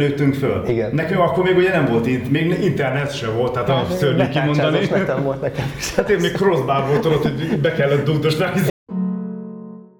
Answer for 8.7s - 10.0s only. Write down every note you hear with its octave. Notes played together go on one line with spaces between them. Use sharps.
C#3 F#3 G#3 A3 A4 B4